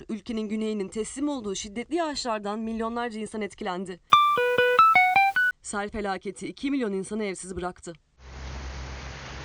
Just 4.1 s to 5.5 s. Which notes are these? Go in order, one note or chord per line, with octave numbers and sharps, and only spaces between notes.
D6
B4
B4
E6
F#5
G5
F#6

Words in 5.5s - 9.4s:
Sel felaketi 2 milyon insanı evsiz bıraktı.